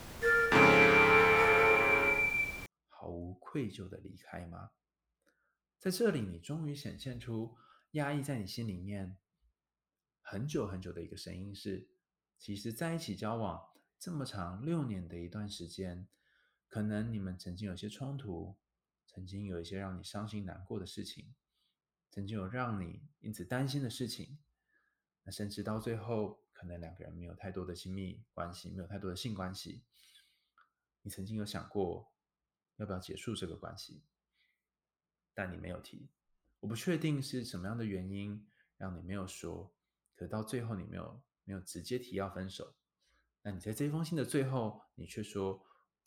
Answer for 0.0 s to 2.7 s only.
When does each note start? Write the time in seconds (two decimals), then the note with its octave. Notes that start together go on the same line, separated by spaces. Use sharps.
0.22 A#4 A6
0.52 F2 G#2 C#3 A4 D7